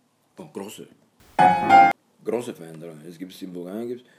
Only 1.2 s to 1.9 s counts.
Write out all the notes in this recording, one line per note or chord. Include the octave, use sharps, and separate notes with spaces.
F3 F#5 G#5
A1
F5 G5